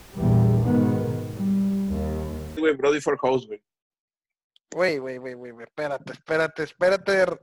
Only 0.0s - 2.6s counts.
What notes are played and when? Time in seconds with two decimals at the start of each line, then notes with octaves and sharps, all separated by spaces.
0.16 A#1 E2 G3
0.65 G#2 B2 D#3 B3
1.34 G3
1.89 D#2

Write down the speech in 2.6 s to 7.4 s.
güey, Brody for House, güey. Güey, güey, güey, güey, espérate, espérate, espérate,